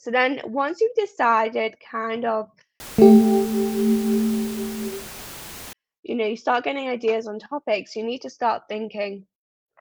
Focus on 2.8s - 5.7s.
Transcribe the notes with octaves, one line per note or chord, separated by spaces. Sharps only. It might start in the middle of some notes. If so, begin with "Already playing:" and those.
A3 G4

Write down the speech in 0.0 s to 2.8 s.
So then once you've decided kind of